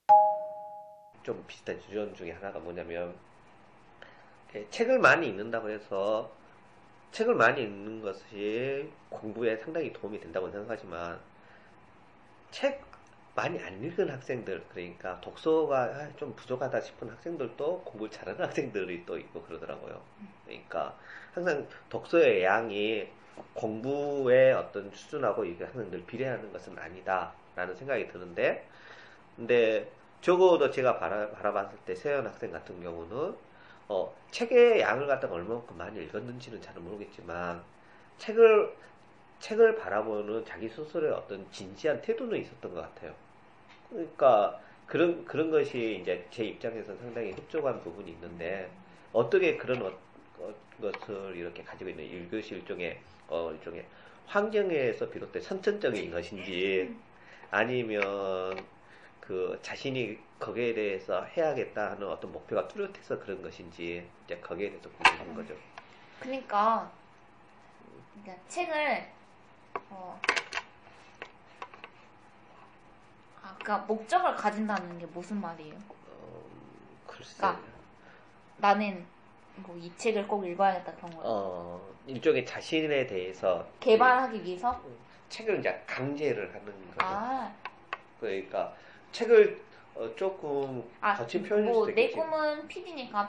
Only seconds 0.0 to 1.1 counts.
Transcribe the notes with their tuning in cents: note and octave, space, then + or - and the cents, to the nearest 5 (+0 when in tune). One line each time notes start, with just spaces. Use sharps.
D#5 +0 G#5 +0